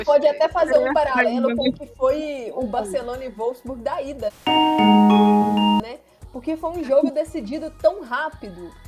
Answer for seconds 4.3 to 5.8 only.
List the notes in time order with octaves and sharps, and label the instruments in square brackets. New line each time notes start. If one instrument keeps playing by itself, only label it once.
[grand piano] D#4 [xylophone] F#5 A#5
[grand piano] G#3 [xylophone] F#5 A#5
[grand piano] G#4 [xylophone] G#5 C#6
[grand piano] G#3
[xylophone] A#5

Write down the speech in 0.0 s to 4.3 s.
pode até fazer um paralelo com o que foi o Barcelona e Wolfsburg da ida,